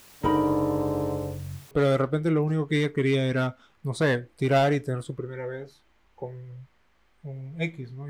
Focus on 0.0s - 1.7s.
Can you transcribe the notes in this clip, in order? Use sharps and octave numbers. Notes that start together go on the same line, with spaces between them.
F#1 G#2 D3 D#4 A#4 B5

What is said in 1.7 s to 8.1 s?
Pero de repente lo único que ella quería era, no sé, tirar y tener su primera vez con un X, ¿no?